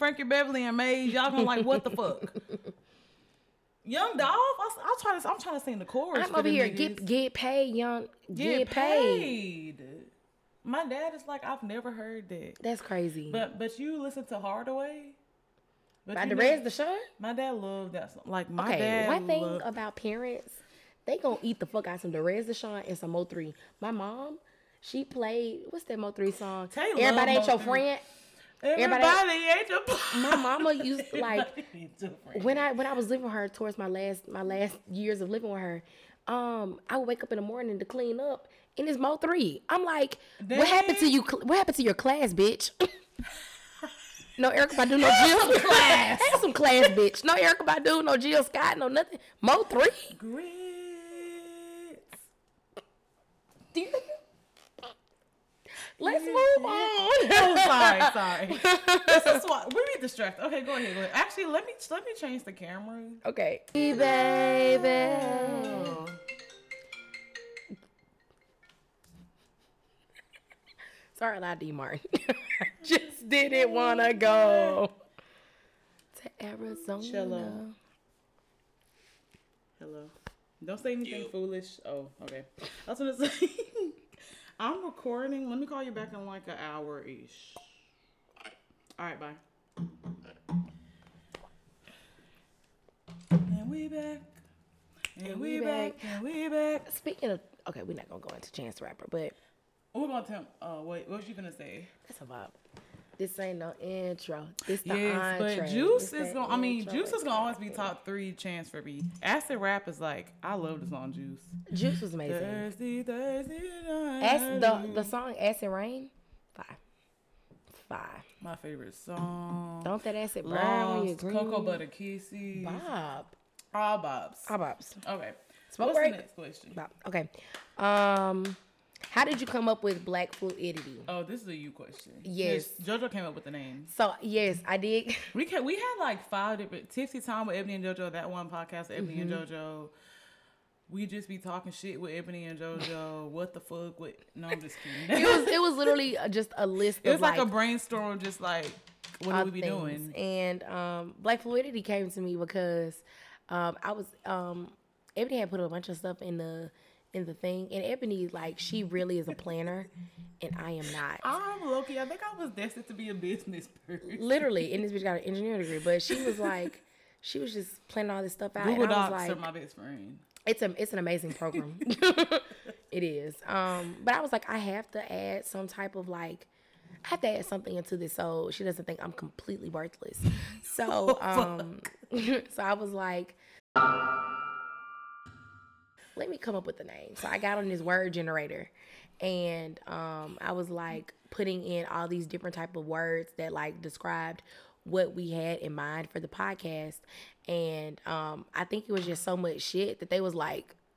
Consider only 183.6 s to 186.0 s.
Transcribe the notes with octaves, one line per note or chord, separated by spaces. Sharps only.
D6 E6 F6